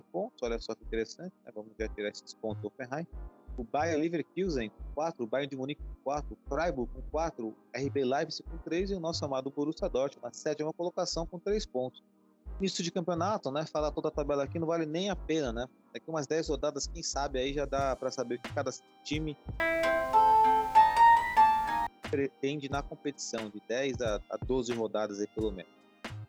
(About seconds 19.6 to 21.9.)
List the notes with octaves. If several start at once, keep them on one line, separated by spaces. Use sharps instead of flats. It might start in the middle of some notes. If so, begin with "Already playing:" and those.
Already playing: E4
C4
A4
C4
D#4 A5
A#5
D#4
B5
A#3 A5
D#4 G#5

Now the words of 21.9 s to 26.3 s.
pretende na competição, de 10 a, a 12 rodadas aí pelo menos.